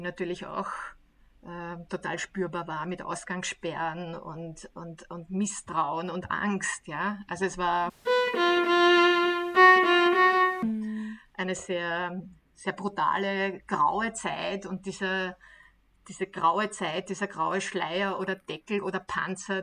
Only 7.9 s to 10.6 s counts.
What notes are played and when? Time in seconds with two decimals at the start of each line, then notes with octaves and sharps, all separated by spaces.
8.07 B4
8.37 F4
8.66 F4
9.56 F#4
9.86 F4
10.15 F#4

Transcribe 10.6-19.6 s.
mhm. eine sehr, sehr brutale, graue Zeit und dieser, diese graue Zeit, dieser graue Schleier oder Deckel oder Panzer,